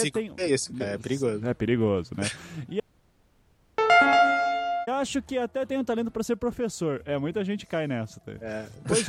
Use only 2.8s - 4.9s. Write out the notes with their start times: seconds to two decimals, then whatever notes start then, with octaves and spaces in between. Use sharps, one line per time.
3.78 A4
3.90 F5
4.01 C#4
4.13 F5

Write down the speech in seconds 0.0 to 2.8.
Se tem. é isso, cara. É perigoso. É perigoso, né? e